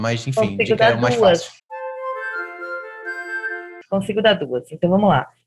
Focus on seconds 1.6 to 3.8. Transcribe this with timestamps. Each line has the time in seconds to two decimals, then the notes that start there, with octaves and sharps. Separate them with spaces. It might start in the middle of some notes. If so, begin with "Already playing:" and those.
1.70 C5 A5
1.93 C5
2.01 C6
2.15 A4 G6
2.30 F6
2.37 F4
2.60 C5 F6
2.83 A4
3.04 F4 G6
3.27 A4
3.48 F4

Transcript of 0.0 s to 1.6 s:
Mas, enfim, consigo dica dar é mais duas, fácil.